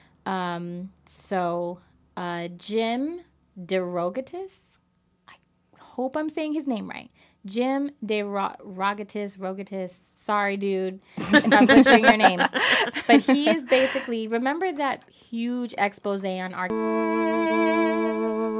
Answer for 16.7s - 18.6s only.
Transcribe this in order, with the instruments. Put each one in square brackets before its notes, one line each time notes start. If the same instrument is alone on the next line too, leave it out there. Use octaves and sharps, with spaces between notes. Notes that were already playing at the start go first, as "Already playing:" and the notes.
Already playing: [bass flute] A3 [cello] E4
[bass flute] A3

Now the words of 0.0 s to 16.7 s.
Um, so, uh, Jim DeRogatis, I hope I'm saying his name right. Jim DeRogatis, Rogatis. Rogatis, sorry, dude, if I'm butchering your name. But he is basically remember that huge expose on R.